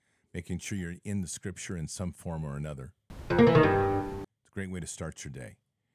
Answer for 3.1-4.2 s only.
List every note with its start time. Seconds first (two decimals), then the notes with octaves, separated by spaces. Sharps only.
3.30 F2
3.38 A#3
3.47 E3
3.55 D#3
3.63 G2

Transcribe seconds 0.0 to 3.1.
making sure you're in the scripture in some form or another.